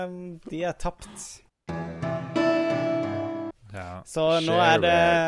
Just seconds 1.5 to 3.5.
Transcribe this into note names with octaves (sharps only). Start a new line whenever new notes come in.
E2
C3 E3
E2 D4 E4
C3 E3
G#2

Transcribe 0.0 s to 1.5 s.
de er tapt.